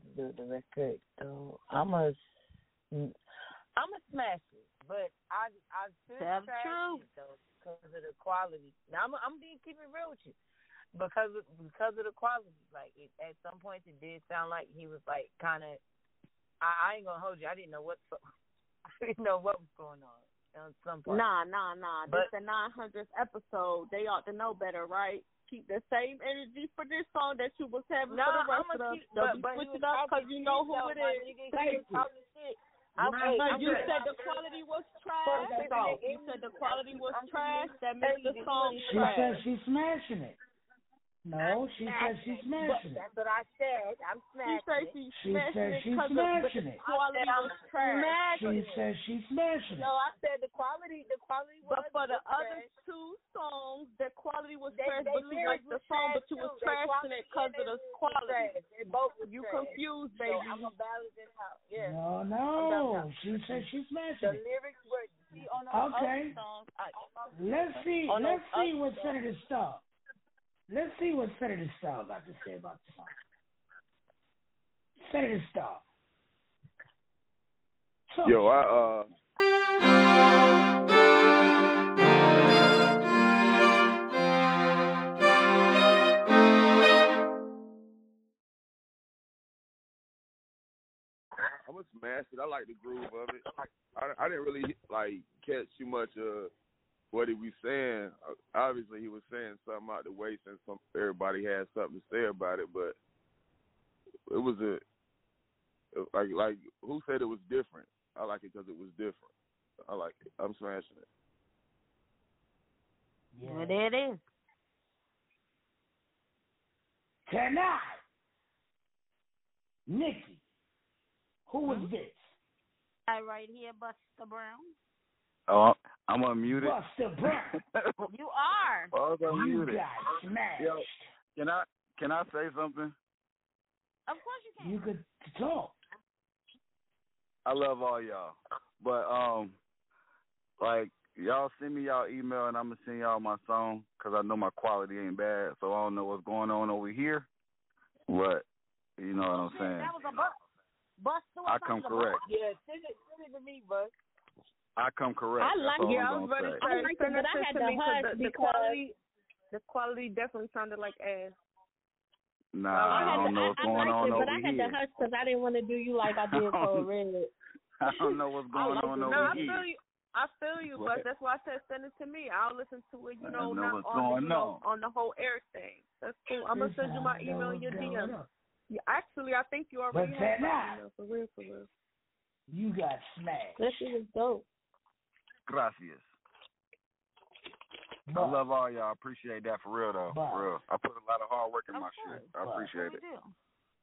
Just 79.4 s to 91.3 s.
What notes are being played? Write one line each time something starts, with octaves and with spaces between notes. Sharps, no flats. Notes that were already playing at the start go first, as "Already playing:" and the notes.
Already playing: G4
G3 C4 F4
G3 D4 F4 A4
D3 F3 A#3 D#4 G4
F5
G3 A#3 F4
D5
F3 C4 F4 C5
G3 C4 F4 D5
D#5
A3 C4 D#4
D#5